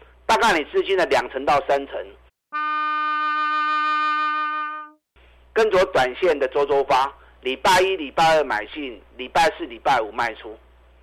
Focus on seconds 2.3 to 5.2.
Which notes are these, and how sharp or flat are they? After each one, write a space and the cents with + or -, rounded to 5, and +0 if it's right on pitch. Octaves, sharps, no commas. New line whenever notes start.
D#4 -45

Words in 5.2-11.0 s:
跟着短线的周周发，礼拜一、礼拜二买进，礼拜四、礼拜五卖出，